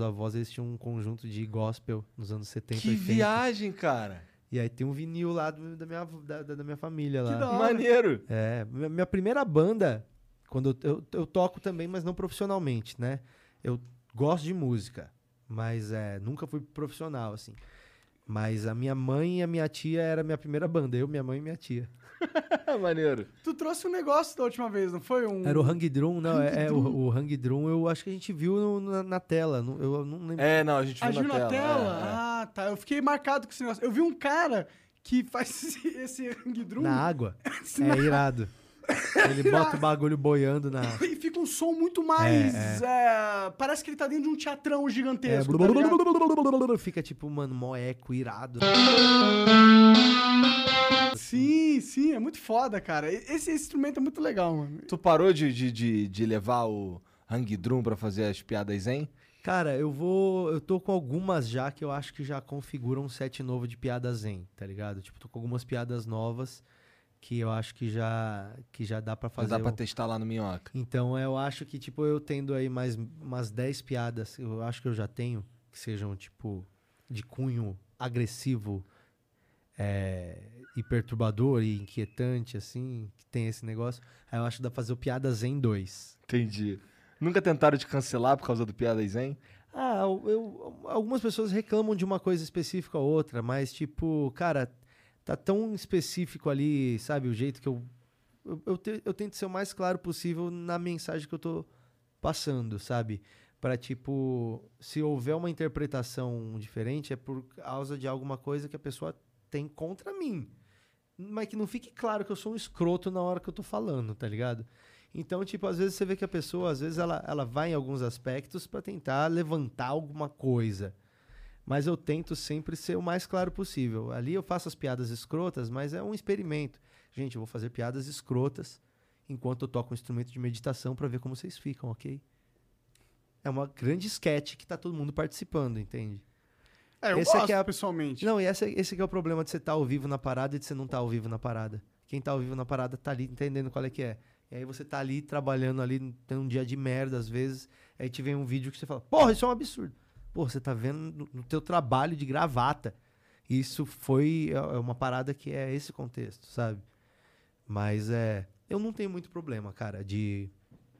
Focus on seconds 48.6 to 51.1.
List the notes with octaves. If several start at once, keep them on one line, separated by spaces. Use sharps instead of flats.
G3
B3
C4
A#3
B3
G#3
A3
B3
C4
C4
C4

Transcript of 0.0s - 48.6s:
avós, eles tinham um conjunto de gospel nos anos 70 Que 80. viagem, cara. E aí tem um vinil lá do- da, minha, da, da- minha família lá. da hora. Maneiro. É, minha, minha primeira banda, quando eu, eu, eu toco também, mas não profissionalmente, né? Eu gosto de música, mas é, nunca fui profissional, assim. Mas a minha mãe e a minha tia era a minha primeira banda, eu, minha mãe e minha tia. Maneiro. Tu trouxe um negócio da última vez, não foi? Um... Era o Hang Drum, não, Hang é, é, o, o Hang Drum, eu acho que a gente viu no- na, na tela, eu não lembro. É, não, a gente viu, Ah, viu na tela? é, é. Ah, tá. Eu fiquei marcado com esse negócio. Eu vi um cara que faz esse, esse hang drum Na água. É irado. Ele bota o bagulho boiando na. e fica um som muito mais. é, parece que ele tá dentro de um teatrão É, gigantesco. tá fica tipo, mano, mó eco irado.